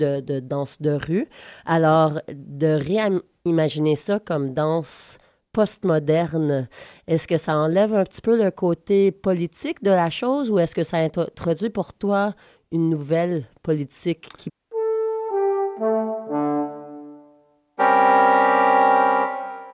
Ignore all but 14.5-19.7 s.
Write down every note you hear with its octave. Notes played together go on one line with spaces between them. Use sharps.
A4
G4
A3
D3
G3 C4 C#4 G4 A#4